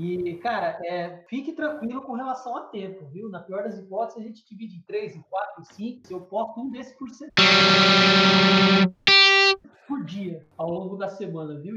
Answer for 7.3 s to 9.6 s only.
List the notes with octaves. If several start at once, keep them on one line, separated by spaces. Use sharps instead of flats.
F#3 G3
G4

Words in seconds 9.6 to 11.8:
por, dia ao longo da semana, viu?